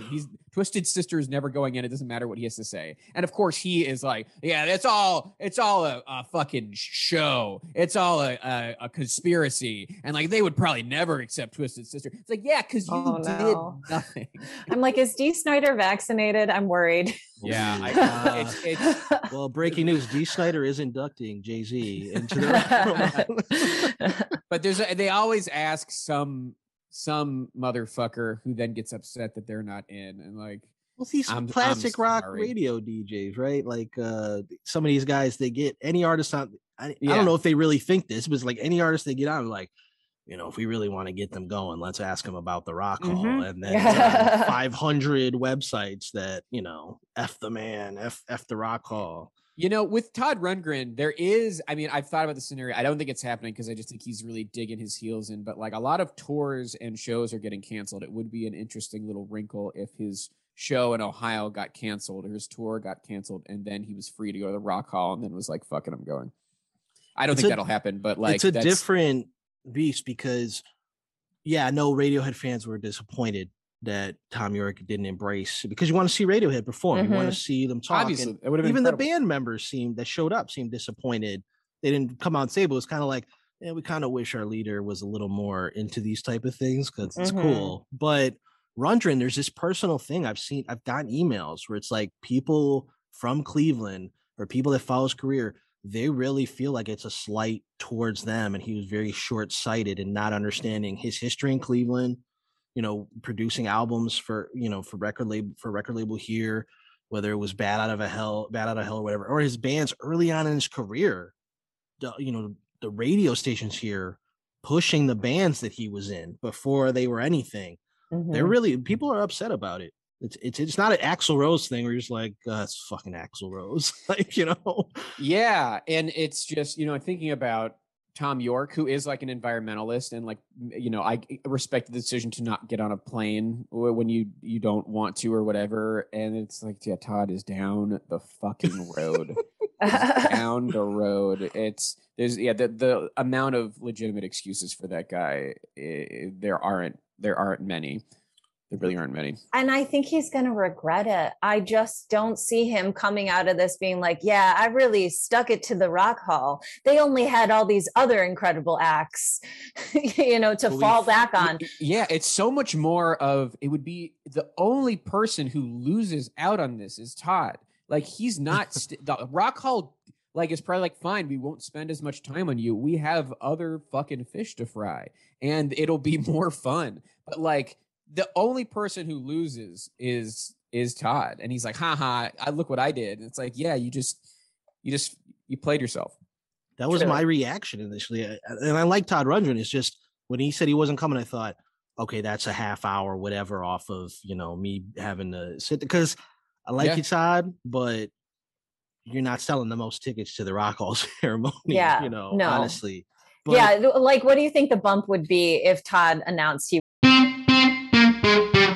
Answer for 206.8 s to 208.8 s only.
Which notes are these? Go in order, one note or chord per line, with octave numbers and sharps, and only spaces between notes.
C4
C4
A#3
G#3
G3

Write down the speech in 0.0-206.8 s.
He's Twisted Sister is never going in. It doesn't matter what he has to say. And of course, he is like, yeah, it's all, it's all a, a fucking show. It's all a, a, a conspiracy. And like, they would probably never accept Twisted Sister. It's like, yeah, because you Oh, no. did nothing. i'm like is dee snider vaccinated i'm worried Yeah, I, Uh, it's, it's well, breaking news: Dee Snider is inducting Jay Z into the. Rock. But there's a, they always ask some some motherfucker who then gets upset that they're not in and like well, these I'm- I'm classic rock radio DJs, right? Like uh some of these guys, they get any artist on. I, I don't know if they really think this, but it's like any artist they get on, like, you know, if we really want to get them going, let's ask them about the Rock Hall. Mhm. And then uh, 500 websites that, you know, F the man, F, F the Rock Hall. You know, with Todd Rundgren, there is, I mean, I've thought about the scenario. I don't think it's happening because I just think he's really digging his heels in, but like a lot of tours and shows are getting canceled. It would be an interesting little wrinkle if his show in Ohio got canceled or his tour got canceled and then he was free to go to the Rock Hall and then was like, fucking, I'm going. I don't It's think a- that'll happen, but like, it's a different beast because, yeah, know Radiohead fans were disappointed that Thom Yorke didn't embrace because you want to see Radiohead perform. You want to see them talk. Obviously, it would have even the band members seemed that showed up seemed disappointed. They didn't come out and say, but it was kind of like, yeah, we kind of wish our leader was a little more into these type of things because it's Mhm. cool. But Rundgren, there's this personal thing I've seen. I've gotten emails where it's like people from Cleveland or people that follow his career, they really feel like it's a slight towards them, and he was very short sighted and not understanding his history in Cleveland. You know, producing albums for you know for record label for record label here, whether it was Bat Out of a Hell, Bat Out of Hell, or whatever, or his bands early on in his career. The, you know, the radio stations here pushing the bands that he was in before they were anything. Mhm. They're really people are upset about it. It's it's it's not an Axl Rose thing where you're just like, uh, it's fucking Axl Rose, like you know. Yeah, and it's just you know thinking about Thom Yorke, who is like an environmentalist, and like you know I respect the decision to not get on a plane when you you don't want to or whatever, and it's like yeah, Todd is down the fucking road, down the road. It's there's yeah the the amount of legitimate excuses for that guy eh, there aren't there aren't many. There really aren't many. and I think he's going to regret it. I just don't see him coming out of this being like, yeah, I really stuck it to the Rock Hall. They only had all these other incredible acts, you know, to we- fall back on. Yeah, it's so much more of it would be the only person who loses out on this is Todd. Like he's not st- the Rock Hall. Like it's probably like fine, we won't spend as much time on you. We have other fucking fish to fry, and it'll be more fun. But like the only person who loses is is Todd, and he's like, "Ha ha! I look what I did. And it's like, yeah, you just you just you played yourself. That was True. my reaction initially, and I like Todd Rundgren. It's just when he said he wasn't coming, I thought, okay, that's a half hour, whatever, off of you know me having to sit because I like Yeah. you, Todd, but you're not selling the most tickets to the Rock Hall ceremony. Yeah, you know, no. honestly. But, yeah, like what do you think the bump would be if Todd announced he